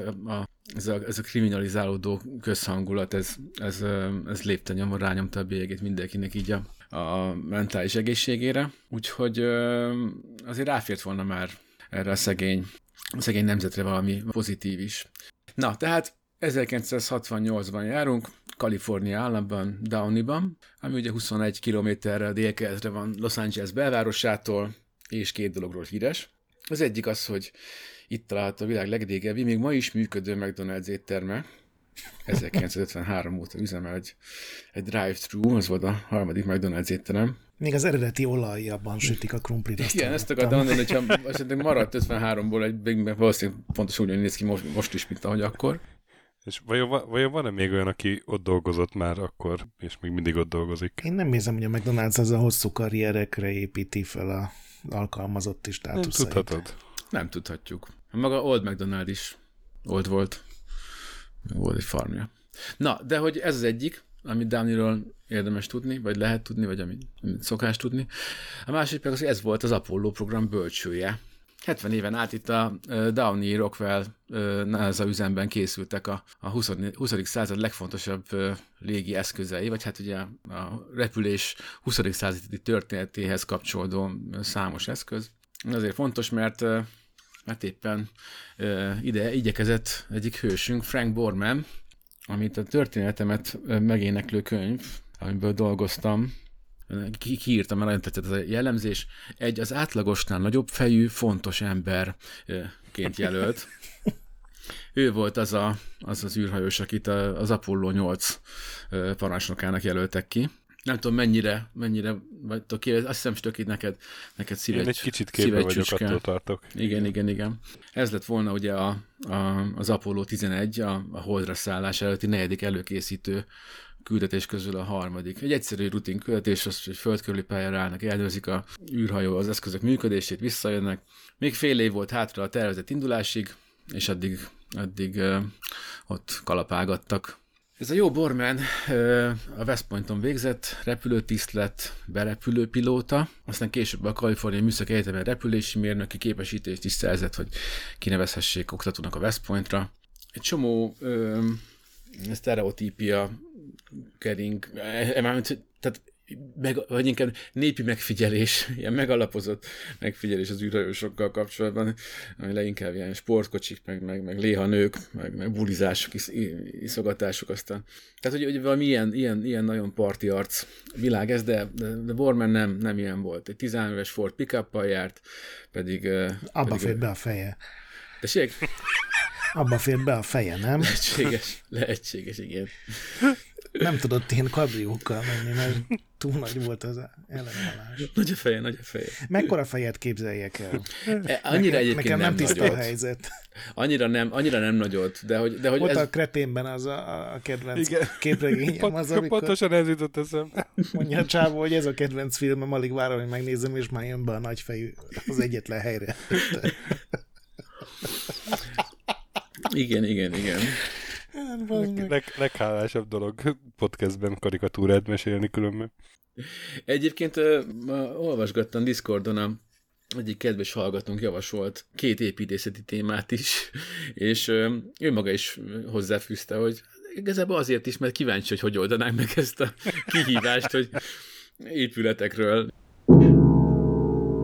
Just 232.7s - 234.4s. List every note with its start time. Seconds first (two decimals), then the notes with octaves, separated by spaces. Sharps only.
233.08 C#2 C3 E3 A3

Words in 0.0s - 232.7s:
a, a, ez, a, ez a kriminalizálódó közhangulat, ez, ez, ez lépte nyomon, rányomta a bélyegét mindenkinek így a, a mentális egészségére. Úgyhogy azért ráfért volna már erre a szegény, a szegény nemzetre valami pozitív is. Na, tehát 1968-ban járunk, Kalifornia államban, Downey-ban, ami ugye 21 kilométerrel délkeletre van Los Angeles belvárosától, és két dologról híres. Az egyik az, hogy itt található a világ legrégebbi, még ma is működő McDonald's étterme, 1953 óta üzemel egy, egy drive-thru, az volt a harmadik McDonald's étterem. Még az eredeti olajjabban sütik a krumplit. Igen, ezt akartam mondani, hogyha szerintem maradt 53-ból egy, valószínűleg pontosan úgy néz ki most, most is, mint ahogy akkor. És vajon, vajon van-e még olyan, aki ott dolgozott már akkor, és még mindig ott dolgozik? Én nem érzem, hogy a McDonald's az a hosszú karrierekre építi fel a alkalmazotti státuszait. Nem tudhatod. Nem tudhatjuk. Maga Old McDonald is old volt. Volt egy farmja. Na, de hogy ez az egyik, amit Downey-ról érdemes tudni, vagy lehet tudni, vagy amit, amit szokás tudni. A másik pedig az, hogy ez volt az Apollo program bölcsője. 70 éven át itt a Downey Rockwell NASA üzemben készültek a, a 20. 20. század legfontosabb légi eszközei, vagy hát ugye a repülés 20. századi történetéhez kapcsolódó számos eszköz. Azért fontos, mert mert éppen ide igyekezett egyik hősünk, Frank Borman, amit a történetemet megéneklő könyv, amiből dolgoztam, ki, kiírtam, mert nagyon tetszett ez a jellemzés, egy az átlagosnál nagyobb fejű, fontos emberként jelölt. ő volt az a, az, az űrhajós, akit az Apollo 8 parancsnokának jelöltek ki. Nem tudom, mennyire, mennyire vagytok ki, azt hiszem, hogy neked, neked szívegy, Én egy kicsit képbe vagyok, attól tartok. Igen, igen, igen. Ez lett volna ugye a, a, az Apollo 11, a, a holdra szállás előtti negyedik előkészítő küldetés közül a harmadik. Egy egyszerű rutin küldetés, az, hogy földkörüli pályára állnak, elnőzik a űrhajó az eszközök működését, visszajönnek. Még fél év volt hátra a tervezett indulásig, és addig, addig uh, ott kalapálgattak ez a jó Borman a West Pointon végzett, repülőtiszt lett, berepülő pilóta, aztán később a Kaliforniai Műszaki Egyetemen repülési mérnöki képesítést is szerzett, hogy kinevezhessék oktatónak a West Pointra. Egy csomó ö, sztereotípia kering, e, e, tehát meg, vagy inkább népi megfigyelés, ilyen megalapozott megfigyelés az űrhajósokkal kapcsolatban, ami leginkább ilyen sportkocsik, meg, meg, meg léhanők, meg, meg bulizások, is, iszogatások aztán. Tehát, hogy, hogy valami ilyen, ilyen, ilyen nagyon parti arc világ ez, de, de, de Borman nem, nem ilyen volt. Egy 13 éves Ford pick járt, pedig... Abba pedig, fér be a feje. Tessék? Abba fér be a feje, nem? Lehetséges, lehetséges, igen. Nem tudott én kabriókkal menni, mert túl nagy volt az ellenállás. Nagy a feje, nagy a feje. Mekkora fejet képzeljek el? E, annyira nekem, egyébként nekem nem, nem tiszta nagyot. a helyzet. Annyira nem, annyira nem nagyot, de hogy, de hogy Ott ez... a kreténben az a, a kedvenc Igen. képregényem Pont, az, amikor Pontosan ez jutott eszem. mondja a csávó, hogy ez a kedvenc filmem, alig várom, hogy megnézem, és már jön be a nagyfejű az egyetlen helyre. Igen, igen, igen. Leg, leghálásabb dolog podcastben karikatúrát mesélni különben. Egyébként uh, olvasgattam Discordon a egyik kedves hallgatónk javasolt két építészeti témát is, és ő maga is hozzáfűzte, hogy igazából azért is, mert kíváncsi, hogy hogy oldanánk meg ezt a kihívást, hogy épületekről,